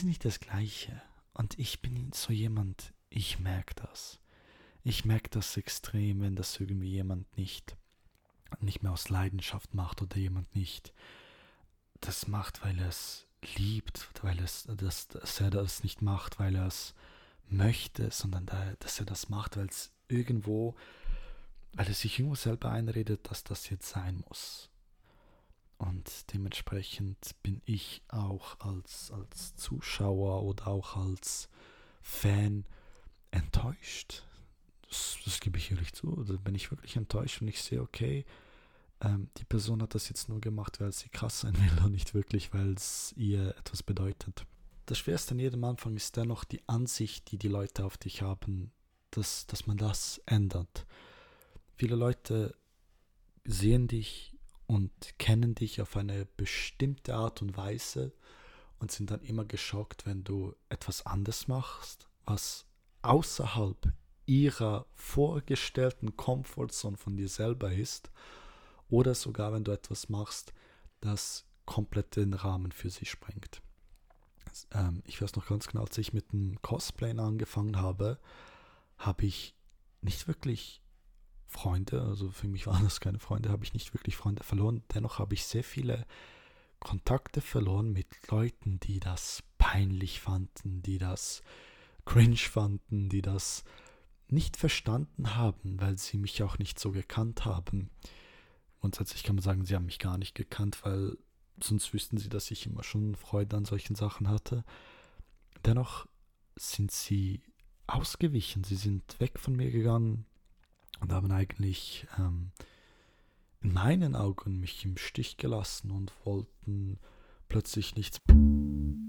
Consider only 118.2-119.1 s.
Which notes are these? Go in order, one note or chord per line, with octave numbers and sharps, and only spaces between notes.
D2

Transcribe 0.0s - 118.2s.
nicht das Gleiche. Und ich bin so jemand, ich merke das. Ich merke das extrem, wenn das irgendwie jemand nicht nicht mehr aus Leidenschaft macht oder jemand nicht das macht, weil er es liebt, weil es, dass, dass er das nicht macht, weil er es möchte, sondern da, dass er das macht, weil es irgendwo, weil er sich irgendwo selber einredet, dass das jetzt sein muss. Und dementsprechend bin ich auch als, als Zuschauer oder auch als Fan enttäuscht, das, das gebe ich ehrlich zu. Da bin ich wirklich enttäuscht und ich sehe, okay, ähm, die Person hat das jetzt nur gemacht, weil sie krass sein will und nicht wirklich, weil es ihr etwas bedeutet. Das Schwerste an jedem Anfang ist dennoch die Ansicht, die die Leute auf dich haben, dass, dass man das ändert. Viele Leute sehen dich und kennen dich auf eine bestimmte Art und Weise und sind dann immer geschockt, wenn du etwas anderes machst, was außerhalb ihrer vorgestellten Comfortzone von dir selber ist oder sogar wenn du etwas machst, das komplett den Rahmen für sie sprengt. Ähm, ich weiß noch ganz genau, als ich mit dem Cosplayen angefangen habe, habe ich nicht wirklich Freunde, also für mich waren das keine Freunde, habe ich nicht wirklich Freunde verloren. Dennoch habe ich sehr viele Kontakte verloren mit Leuten, die das peinlich fanden, die das cringe fanden, die das nicht verstanden haben, weil sie mich auch nicht so gekannt haben. Grundsätzlich kann man sagen, sie haben mich gar nicht gekannt, weil sonst wüssten sie, dass ich immer schon Freude an solchen Sachen hatte. Dennoch sind sie ausgewichen, sie sind weg von mir gegangen und haben eigentlich ähm, in meinen Augen mich im Stich gelassen und wollten plötzlich nichts